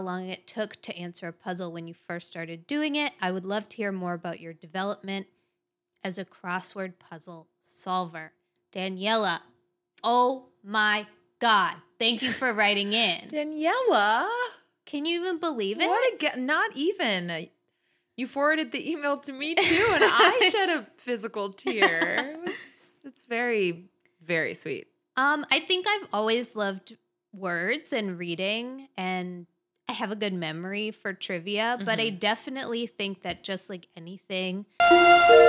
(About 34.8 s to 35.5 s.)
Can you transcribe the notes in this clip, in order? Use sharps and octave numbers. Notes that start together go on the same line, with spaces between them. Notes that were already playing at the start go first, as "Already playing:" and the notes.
Already playing: F5
F4
A#4 D#5